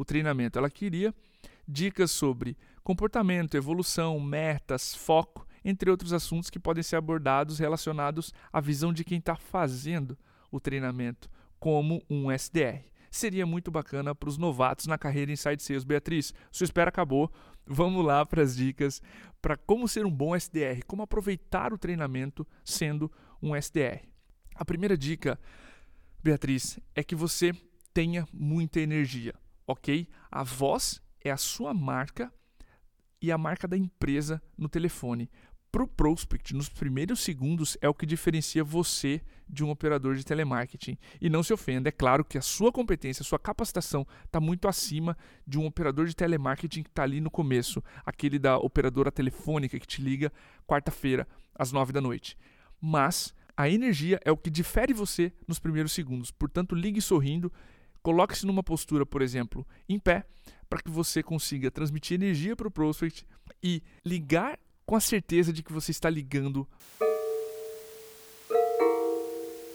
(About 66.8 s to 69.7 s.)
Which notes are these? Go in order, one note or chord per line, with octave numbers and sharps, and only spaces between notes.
G#4 A4 D#5 F#5
A4 A#4 F5
E4 F4 G4 G#4 A#4 F#5